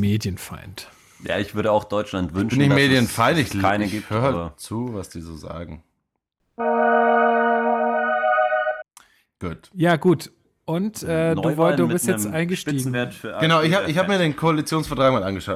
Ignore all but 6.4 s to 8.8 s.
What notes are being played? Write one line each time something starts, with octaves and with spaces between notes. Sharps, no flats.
A#3 D#5 F#5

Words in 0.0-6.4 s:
Medienfeind. Ja, ich würde auch Deutschland wünschen. Ich bin nicht dass es medienfeindlich. keine ich gibt. höre zu, was die so sagen.